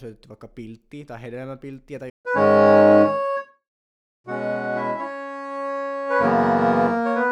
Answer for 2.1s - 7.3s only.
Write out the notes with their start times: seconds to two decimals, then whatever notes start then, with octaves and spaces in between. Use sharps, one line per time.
2.26 B4
2.35 G#2 D#3 G#3 C#4 C#5
4.27 B2 G#3 C#4 F#4 F#5
4.75 E4 E5
4.99 C#4 C#5
6.10 B4
6.19 F#2 C#3 E3 A#3 B3 A#4
7.05 C#5
7.15 B3 B4